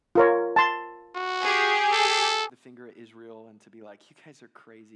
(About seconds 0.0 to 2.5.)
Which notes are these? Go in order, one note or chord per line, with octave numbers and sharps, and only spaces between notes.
F4 A#4 C#5
A5 C6
F#4
G4 G#4
A4